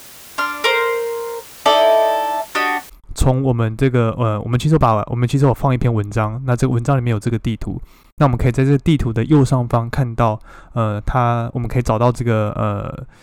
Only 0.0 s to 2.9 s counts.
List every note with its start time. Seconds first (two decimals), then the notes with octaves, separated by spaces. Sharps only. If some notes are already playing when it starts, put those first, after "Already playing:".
0.38 D4 C6 F6
0.64 A#4 C5
1.66 D#4 E4 A4 D5
2.55 D4 F#4 G4 D#5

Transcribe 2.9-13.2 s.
从我们这个呃，我们其实把我们其实我放一篇文章，那这个文章里面有这个地图，那我们可以在这地图的右上方看到，呃，它我们可以找到这个呃